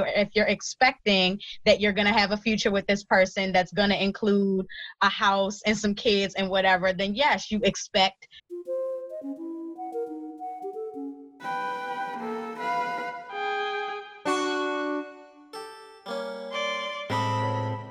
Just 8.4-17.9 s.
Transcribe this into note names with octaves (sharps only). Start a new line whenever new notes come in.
F4
C5
D#5
C#4
E4
F#5
A#4
D#4
F#5
G4
A4
C#4
B4 G5
A#3 A4
B4 F5
G#4 G5
D4 F#4
G4 A4
G3 A#3 C#4
D5 C6
A2 G3 G#3 C4 A4 C5 D#5 B5
C#2